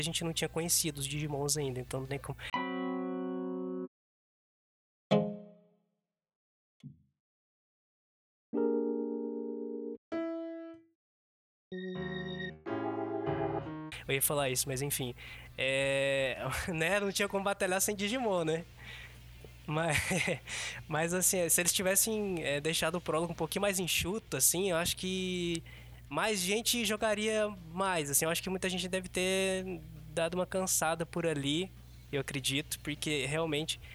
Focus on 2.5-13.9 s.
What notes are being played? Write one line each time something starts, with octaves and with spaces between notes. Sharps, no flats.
F#3 C4 B5
F3 G#3 D4
A#3 D4 G4 G#4 A#4
E4
F#3 A#6
D#2
A2 C#4 E4 F4 G4 G#4
A1 D2
D#3